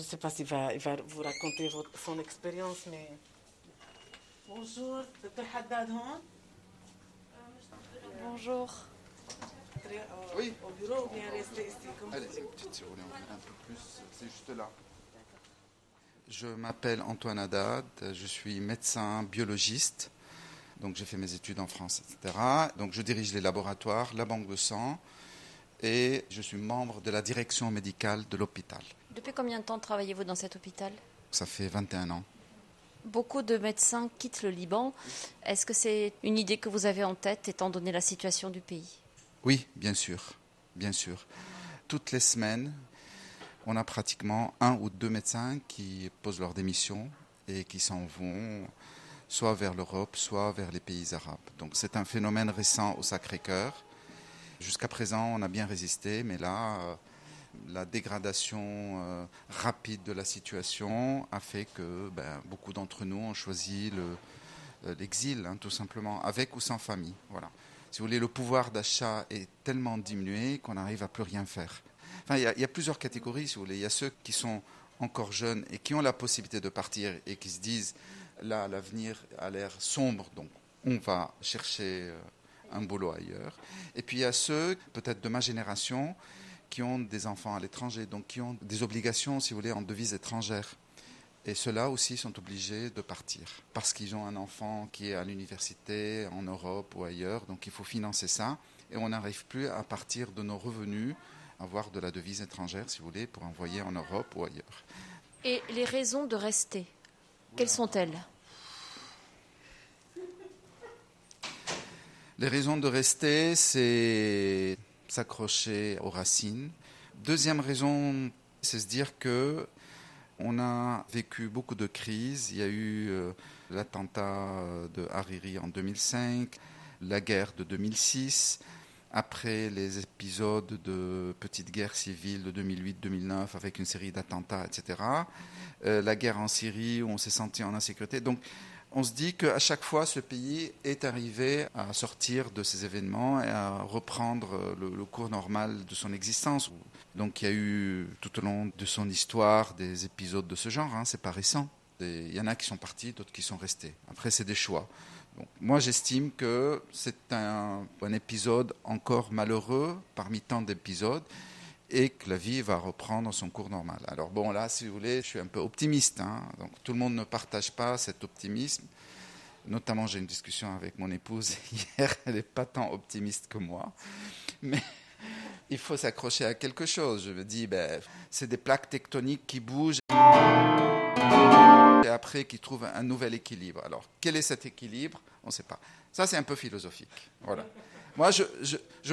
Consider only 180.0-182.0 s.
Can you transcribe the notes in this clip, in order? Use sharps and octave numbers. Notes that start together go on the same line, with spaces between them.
C3 D4
B2 D#3 F3 A3
E4
B2 B3
F#3 G#3 A#3 B3 C#4
A#3 D4 G4 C5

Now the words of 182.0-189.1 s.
et après qui trouvent un nouvel équilibre. Alors, quel est cet équilibre? On ne sait pas. Ça, c'est un peu philosophique. Voilà. Moi, je,